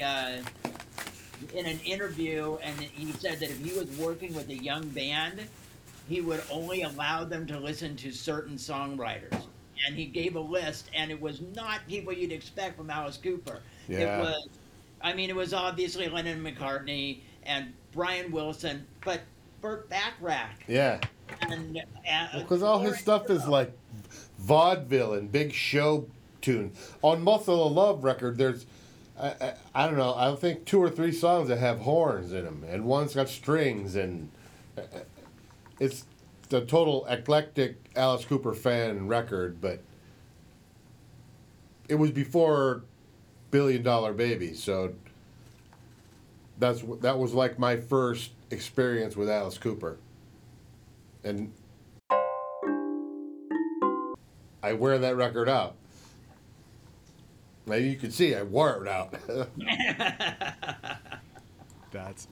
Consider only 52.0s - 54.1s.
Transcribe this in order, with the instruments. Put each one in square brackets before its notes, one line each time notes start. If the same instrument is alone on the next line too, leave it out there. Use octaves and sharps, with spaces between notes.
[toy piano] C5 D5 F5 G5 A#5 C6
D4 E4 G4
D#4 E4
C#4 F#4 B4 C6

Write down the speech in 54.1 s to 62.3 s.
I wear that record out. Now you can see I wore it out. That's